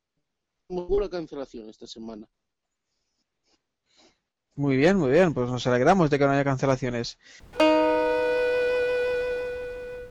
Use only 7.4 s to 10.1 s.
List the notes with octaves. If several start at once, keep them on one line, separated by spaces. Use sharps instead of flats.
D#4 B4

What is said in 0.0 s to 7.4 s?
Muy buena cancelación esta semana. Muy bien, muy bien, pues nos alegramos de que no haya cancelaciones.